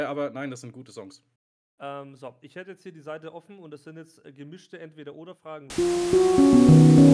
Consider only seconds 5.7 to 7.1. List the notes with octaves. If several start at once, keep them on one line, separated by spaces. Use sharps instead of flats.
F4
F#4
C#4
B3
D#3
C#4